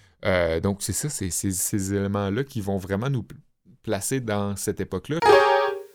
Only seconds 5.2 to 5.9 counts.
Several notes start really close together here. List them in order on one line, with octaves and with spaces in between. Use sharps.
A#4 G#4 G4 C#5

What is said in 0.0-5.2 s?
Euh, donc c'est ça, c'est ces éléments-là qui vont vraiment nous pl- placer dans cette époque-là.